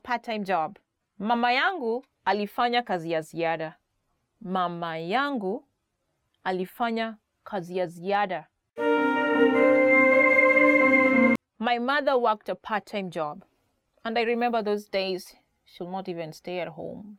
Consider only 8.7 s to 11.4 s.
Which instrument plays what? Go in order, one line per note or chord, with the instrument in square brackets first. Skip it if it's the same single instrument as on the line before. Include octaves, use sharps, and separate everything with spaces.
[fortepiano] D4 [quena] A#4
[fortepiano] C4
D4
C4
[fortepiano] D4 [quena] C5
[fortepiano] C4
D4
D4
D4
C4
C4
A#3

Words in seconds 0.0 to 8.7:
part-time job. Mama yangu alifanya kazi ya ziada. Mama yangu alifanya kazi ya ziada.